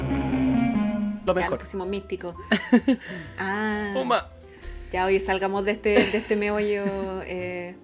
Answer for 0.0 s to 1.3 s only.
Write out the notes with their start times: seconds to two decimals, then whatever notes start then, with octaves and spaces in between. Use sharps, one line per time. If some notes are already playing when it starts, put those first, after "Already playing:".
Already playing: C#2 C3
0.10 C#4
0.32 C4
0.54 A#3
0.75 G#3